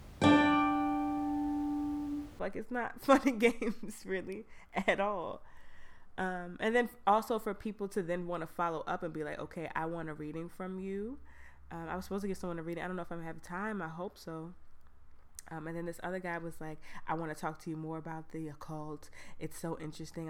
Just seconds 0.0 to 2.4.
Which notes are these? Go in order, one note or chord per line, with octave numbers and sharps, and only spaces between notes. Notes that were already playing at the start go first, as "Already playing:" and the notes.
D4 G5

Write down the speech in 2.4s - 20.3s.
Like it's not fun and games really at all. Um, and then also for people to then want to follow up and be like, okay, I want a reading from you. Um, I was supposed to get someone a reading. I don't know if I'm have time. I hope so. Um, and then this other guy was like, I want to talk to you more about the occult. It's so interesting.